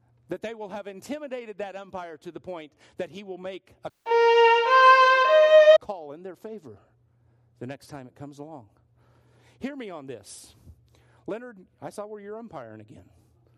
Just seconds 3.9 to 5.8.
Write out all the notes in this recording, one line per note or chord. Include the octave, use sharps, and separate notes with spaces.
A#4
C5
D#5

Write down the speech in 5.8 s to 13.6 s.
call in their favor the next time it comes along. Hear me on this. Leonard, I saw where you're umpiring again.